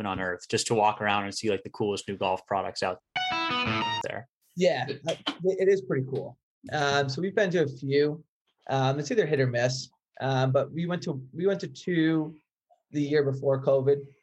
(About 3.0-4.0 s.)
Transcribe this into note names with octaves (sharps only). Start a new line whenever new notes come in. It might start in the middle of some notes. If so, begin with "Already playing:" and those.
F#5
E4
B3
A2
A#5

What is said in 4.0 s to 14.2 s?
there. Yeah, uh, it is pretty cool. Um, so we've been to a few. Um, it's either hit or miss. Um, but we went to we went to two the year before COVID.